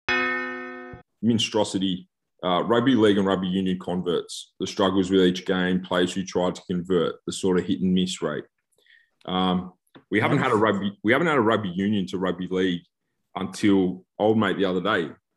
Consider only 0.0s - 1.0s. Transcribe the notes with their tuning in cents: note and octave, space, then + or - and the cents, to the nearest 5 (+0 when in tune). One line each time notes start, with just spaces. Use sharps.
B3 +40 F#4 -35 G#5 +10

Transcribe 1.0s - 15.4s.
Minstrosity, uh, rugby league and rugby union converts, the struggles with each game, players who tried to convert, the sort of hit and miss rate. Um, we haven't had a rugby we haven't had a rugby union to rugby league until old mate the other day,